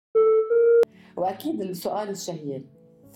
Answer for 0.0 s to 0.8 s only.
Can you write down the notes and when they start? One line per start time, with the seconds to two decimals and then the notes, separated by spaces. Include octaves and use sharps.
0.15 A4
0.50 A#4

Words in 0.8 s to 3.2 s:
وأكيد السؤال الشهير